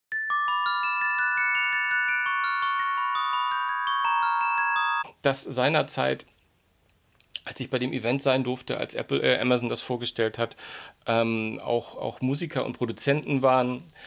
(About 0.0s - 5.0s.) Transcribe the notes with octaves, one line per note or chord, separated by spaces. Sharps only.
A6
D6
B5
F6
E7
A6
F#6
C#7
F7
A6
F#6
D7
C#6
F6
C#6
A#6
B5
D#6
B5
G6
G#6
C#6
A#5
F6
E7
G#6
D#6